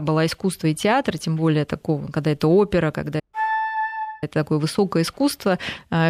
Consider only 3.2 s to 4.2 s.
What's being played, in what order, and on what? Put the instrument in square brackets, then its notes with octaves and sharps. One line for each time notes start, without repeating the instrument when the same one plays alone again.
[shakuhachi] A5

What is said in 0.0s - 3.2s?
была искусство и театр, тем более такого, когда это опера, когда